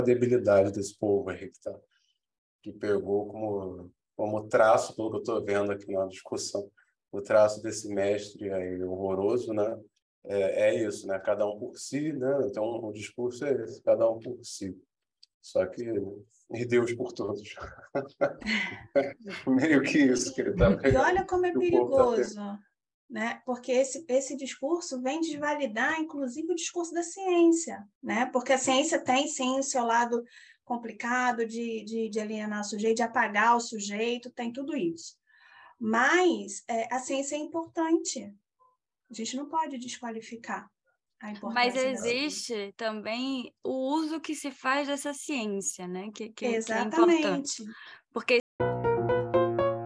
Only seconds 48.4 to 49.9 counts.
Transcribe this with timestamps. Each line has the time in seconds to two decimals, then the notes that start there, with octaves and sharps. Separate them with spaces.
48.60 B1 B4
48.84 A#4
48.97 A#2
49.09 B4
49.34 A#2 C5
49.59 C#5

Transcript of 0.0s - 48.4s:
a debilidade desse povo aí que, tá, que pegou como, como traço, pelo que eu estou vendo aqui na discussão, o traço desse mestre aí horroroso, né? É, é, isso, né? Cada um por si, né? Então o discurso é esse, cada um por si. Só que e Deus por todos. Meio que isso que ele está E olha como é tá perigoso, tá né? Porque esse, esse discurso vem desvalidar, inclusive, o discurso da ciência, né? Porque a ciência tem, sim, o seu lado complicado de, de, de alienar o sujeito, de apagar o sujeito, tem tudo isso. Mas é, a ciência é importante. A gente não pode desqualificar a importância. Mas existe também o uso que se faz dessa ciência, né? Que, que, Exatamente. Que é importante. Porque